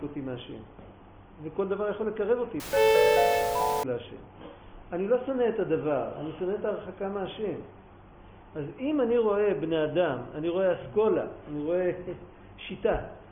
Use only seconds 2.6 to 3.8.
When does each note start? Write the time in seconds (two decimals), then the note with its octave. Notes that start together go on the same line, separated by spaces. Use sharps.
2.73 A4 C#5
2.95 B4 D5
3.06 D5
3.16 C#5 F5
3.55 B5
3.60 F#5 A5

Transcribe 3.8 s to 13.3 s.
להשם. אני לא שונא את הדבר, אני שונא את ההרחקה מהשם. אז אם אני רואה בני אדם, אני רואה אסכולה, אני רואה שיטה,